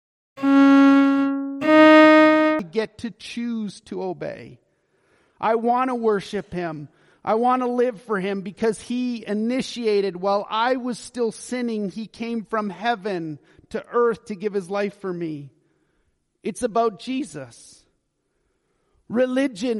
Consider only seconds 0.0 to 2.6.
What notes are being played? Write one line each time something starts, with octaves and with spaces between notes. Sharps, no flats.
C#4
D#4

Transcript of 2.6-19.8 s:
get to choose to obey. I want to worship Him. I want to live for Him because He initiated while I was still sinning, He came from heaven to earth to give His life for me. It's about Jesus. Religion